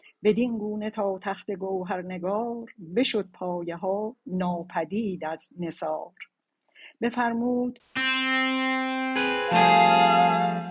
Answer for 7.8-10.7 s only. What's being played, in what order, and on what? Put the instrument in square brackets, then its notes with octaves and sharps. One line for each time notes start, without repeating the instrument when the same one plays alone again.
[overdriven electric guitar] C4
[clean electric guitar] G#4 B4
[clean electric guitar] F3 G3 A3 [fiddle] G#4 A5 [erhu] F5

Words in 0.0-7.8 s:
بدین گونه تا تخت گوهرنگار بشد پایه ها ناپدید از نثار. بفرمود